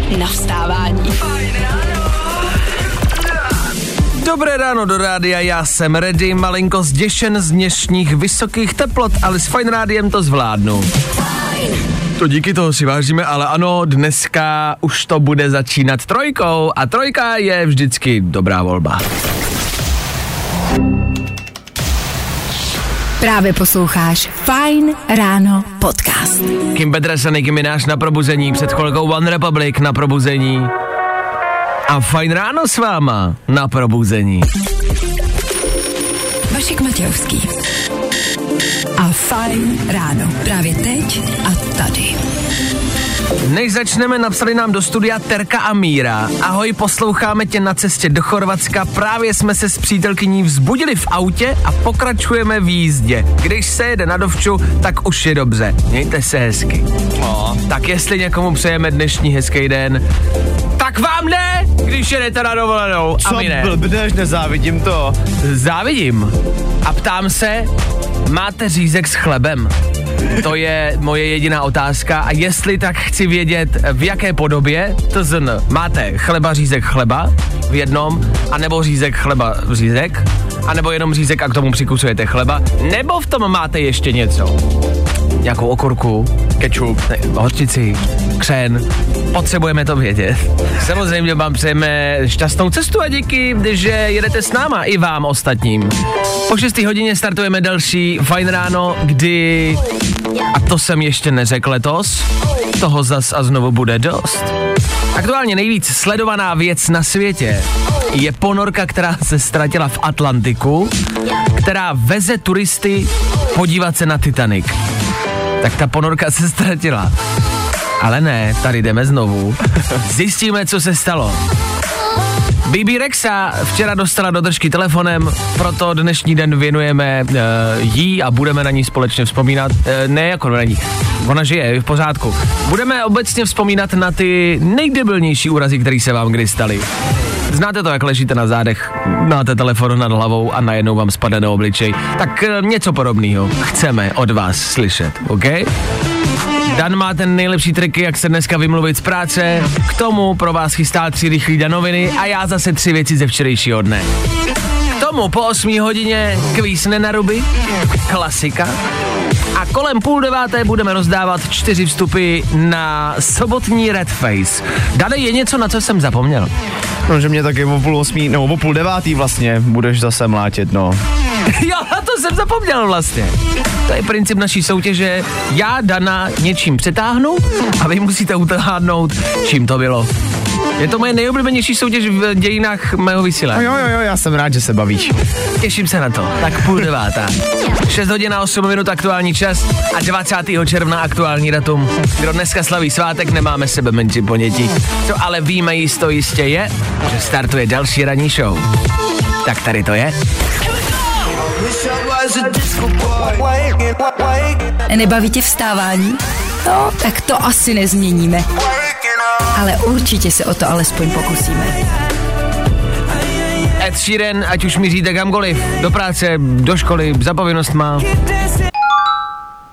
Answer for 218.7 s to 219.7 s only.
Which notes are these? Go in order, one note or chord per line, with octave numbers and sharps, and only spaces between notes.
G#5
F6
D6
G6
E6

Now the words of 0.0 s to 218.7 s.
na vstávání. Dobré ráno do rádia, já jsem ready, malinko zděšen z dnešních vysokých teplot, ale s Fine Rádiem to zvládnu. To díky toho si vážíme, ale ano, dneska už to bude začínat trojkou a trojka je vždycky dobrá volba. Právě posloucháš Fajn ráno podcast. Kim Petras a Nicki Minaj na probuzení, před chvilkou One Republic na probuzení. A fajn ráno s váma na probuzení. Vašek Matějovský. A Fajn ráno. Právě teď a tady. Než začneme, napsali nám do studia Terka a Míra. Ahoj, posloucháme tě na cestě do Chorvatska. Právě jsme se s přítelkyní vzbudili v autě a pokračujeme v jízdě. Když se jede na dovču, tak už je dobře. Mějte se hezky. O, tak jestli někomu přejeme dnešní hezký den, tak vám ne, když jedete na dovolenou. a Co my ne. blbneš, nezávidím to. Závidím. A ptám se, máte řízek s chlebem? To je moje jediná otázka a jestli tak chci vědět, v jaké podobě, to zn, máte chleba řízek chleba v jednom, anebo řízek chleba řízek, anebo jenom řízek a k tomu přikusujete chleba, nebo v tom máte ještě něco. Nějakou okurku, kečup, ne, horčici, křen. Potřebujeme to vědět. Samozřejmě vám přejeme šťastnou cestu a díky, že jedete s náma i vám ostatním. Po 6 hodině startujeme další Fajn ráno, kdy, a to jsem ještě neřekl letos, toho zas a znovu bude dost. Aktuálně nejvíc sledovaná věc na světě je ponorka, která se ztratila v Atlantiku, která veze turisty podívat se na Titanic. Tak ta ponorka se ztratila. Ale ne, tady jdeme znovu. Zjistíme, co se stalo. BB Rexa včera dostala do držky telefonem, proto dnešní den věnujeme uh, jí a budeme na ní společně vzpomínat. Uh, ne jako na ní, ona žije, je v pořádku. Budeme obecně vzpomínat na ty nejdebilnější úrazy, které se vám kdy staly. Znáte to, jak ležíte na zádech, máte telefon nad hlavou a najednou vám spadne do obličej. Tak uh, něco podobného chceme od vás slyšet, OK? Dan má ten nejlepší triky, jak se dneska vymluvit z práce. K tomu pro vás chystá tři rychlý danoviny a já zase tři věci ze včerejšího dne. K tomu po 8 hodině kvísne na ruby, klasika. A kolem půl deváté budeme rozdávat čtyři vstupy na sobotní Red Face. Dane je něco, na co jsem zapomněl. No, že mě taky o půl osmí, nebo o půl devátý vlastně budeš zase mlátit, no. jo, jsem zapomněl vlastně. To je princip naší soutěže. Já Dana něčím přetáhnu a vy musíte utahádnout, čím to bylo. Je to moje nejoblíbenější soutěž v dějinách mého vysílání. jo, jo, jo, já jsem rád, že se bavíš. Těším se na to. Tak půl devátá. 6 hodin a 8 minut aktuální čas a 20. června aktuální datum. Kdo dneska slaví svátek, nemáme sebe menší ponětí. Co ale víme jisto jistě je, že startuje další ranní show. Tak tady to je. Nebaví tě vstávání? No, tak to asi nezměníme. Ale určitě se o to alespoň pokusíme. Ed Sheeran, ať už míříte kamkoliv, do práce, do školy, za povinnost má.